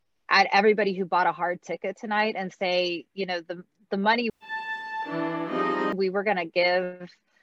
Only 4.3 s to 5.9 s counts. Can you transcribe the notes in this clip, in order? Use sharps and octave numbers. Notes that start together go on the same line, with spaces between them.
A5
E3 D4
F3 G3 C4 D#4 G#4 D#5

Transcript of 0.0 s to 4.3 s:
at everybody who bought a hard ticket tonight and say, you know, the, the money